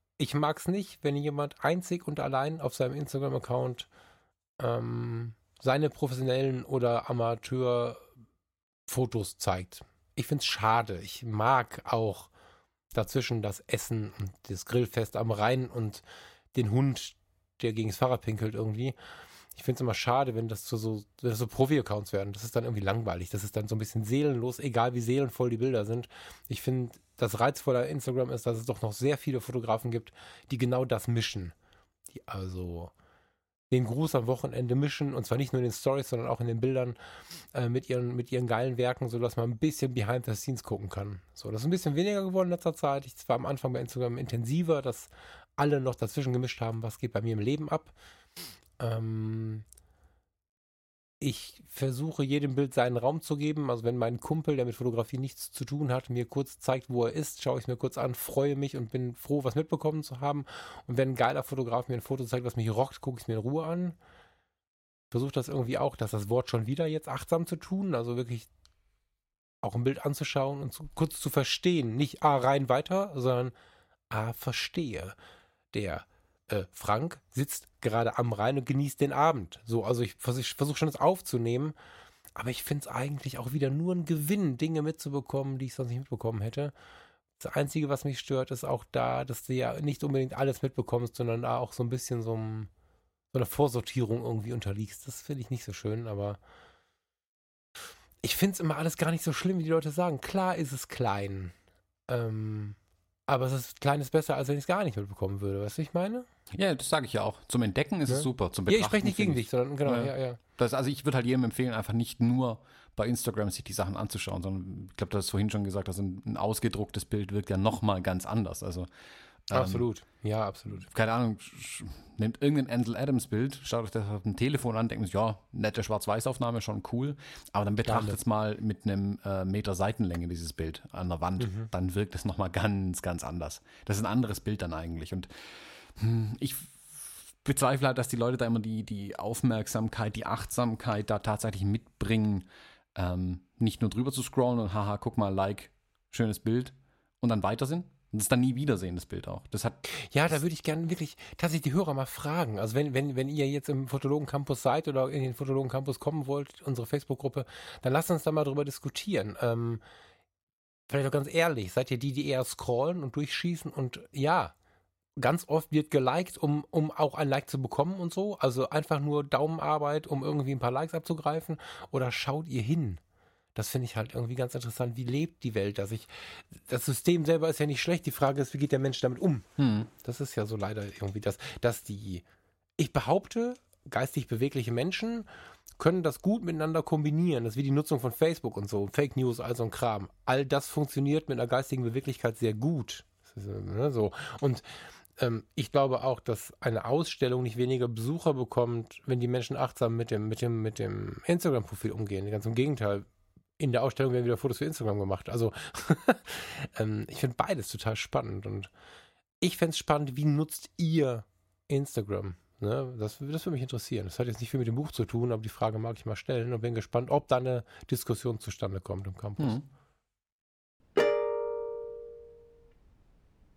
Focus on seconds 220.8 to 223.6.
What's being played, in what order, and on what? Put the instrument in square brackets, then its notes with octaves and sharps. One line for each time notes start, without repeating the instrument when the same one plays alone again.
[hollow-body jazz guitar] G#4 A#4 D5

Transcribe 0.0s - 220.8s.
ich mag es nicht, wenn jemand einzig und allein auf seinem Instagram-Account ähm, seine professionellen oder Amateur Fotos zeigt. Ich finde es schade. Ich mag auch dazwischen das Essen und das Grillfest am Rhein und den Hund, der gegen das Fahrrad pinkelt irgendwie. Ich finde es immer schade, wenn das zu so, so Profi-Accounts werden. Das ist dann irgendwie langweilig. Das ist dann so ein bisschen seelenlos, egal wie seelenvoll die Bilder sind. Ich finde, das Reizvolle Instagram ist, dass es doch noch sehr viele Fotografen gibt, die genau das mischen. Die also den Gruß am Wochenende mischen und zwar nicht nur in den Stories, sondern auch in den Bildern äh, mit ihren mit ihren geilen Werken, so dass man ein bisschen behind the scenes gucken kann. So, das ist ein bisschen weniger geworden in letzter Zeit. Ich war am Anfang bei Instagram intensiver, dass alle noch dazwischen gemischt haben, was geht bei mir im Leben ab. Ähm, ich versuche jedem Bild seinen Raum zu geben. Also wenn mein Kumpel, der mit Fotografie nichts zu tun hat, mir kurz zeigt, wo er ist, schaue ich mir kurz an, freue mich und bin froh, was mitbekommen zu haben. Und wenn ein geiler Fotograf mir ein Foto zeigt, was mich rockt, gucke ich es mir in Ruhe an. Versuche das irgendwie auch, dass das Wort schon wieder jetzt achtsam zu tun. Also wirklich auch ein Bild anzuschauen und zu, kurz zu verstehen. Nicht ah, rein weiter, sondern ah, verstehe. Der äh, Frank sitzt gerade am Rhein und genießt den Abend. So, also ich versuche versuch schon das aufzunehmen, aber ich finde es eigentlich auch wieder nur ein Gewinn, Dinge mitzubekommen, die ich sonst nicht mitbekommen hätte. Das Einzige, was mich stört, ist auch da, dass du ja nicht unbedingt alles mitbekommst, sondern da auch so ein bisschen so, ein, so eine Vorsortierung irgendwie unterliegst. Das finde ich nicht so schön, aber ich finde es immer alles gar nicht so schlimm, wie die Leute sagen. Klar ist es klein. Ähm, aber es ist klein ist besser, als wenn ich es gar nicht mitbekommen würde. Weißt du, ich meine? Ja, das sage ich ja auch. Zum Entdecken ist ja. es super. Zum Betrachten. Ja, ich spreche nicht gegen dich, sondern genau, ja, ja. ja. Das, also ich würde halt jedem empfehlen, einfach nicht nur bei Instagram sich die Sachen anzuschauen, sondern ich glaube, du hast vorhin schon gesagt, dass ein, ein ausgedrucktes Bild wirkt ja nochmal ganz anders. Also absolut, ja, absolut. Keine Ahnung, nehmt irgendein Ansel Adams Bild, schaut euch das auf dem Telefon an, denkt ja, nette Schwarz-Weiß-Aufnahme, schon cool, aber dann betrachtet es mal mit einem äh, Meter Seitenlänge dieses Bild an der Wand, mhm. dann wirkt es nochmal ganz, ganz anders. Das ist ein anderes Bild dann eigentlich und hm, ich bezweifle halt, dass die Leute da immer die, die Aufmerksamkeit, die Achtsamkeit da tatsächlich mitbringen, ähm, nicht nur drüber zu scrollen und haha, guck mal, like, schönes Bild und dann weiter sind, und das dann nie wiedersehen, das Bild auch. Das hat. Ja, da würde ich gerne wirklich tatsächlich die Hörer mal fragen. Also wenn, wenn, wenn ihr jetzt im Fotologen Campus seid oder in den Fotologen Campus kommen wollt, unsere Facebook-Gruppe, dann lasst uns da mal drüber diskutieren. Ähm, vielleicht auch ganz ehrlich, seid ihr die, die eher scrollen und durchschießen und ja, ganz oft wird geliked, um, um auch ein Like zu bekommen und so. Also einfach nur Daumenarbeit, um irgendwie ein paar Likes abzugreifen. Oder schaut ihr hin? Das finde ich halt irgendwie ganz interessant. Wie lebt die Welt? Dass ich, das System selber ist ja nicht schlecht. Die Frage ist, wie geht der Mensch damit um? Hm. Das ist ja so leider irgendwie das, dass die, ich behaupte, geistig bewegliche Menschen können das gut miteinander kombinieren. Das ist wie die Nutzung von Facebook und so, Fake News, all so ein Kram. All das funktioniert mit einer geistigen Beweglichkeit sehr gut. Ist, ne, so. Und ähm, ich glaube auch, dass eine Ausstellung nicht weniger Besucher bekommt, wenn die Menschen achtsam mit dem, mit dem, mit dem Instagram-Profil umgehen. Ganz im Gegenteil in der Ausstellung werden wieder Fotos für Instagram gemacht. Also ähm, ich finde beides total spannend und ich fände es spannend, wie nutzt ihr Instagram? Ne? Das, das würde mich interessieren. Das hat jetzt nicht viel mit dem Buch zu tun, aber die Frage mag ich mal stellen und bin gespannt, ob da eine Diskussion zustande kommt im Campus. Mhm.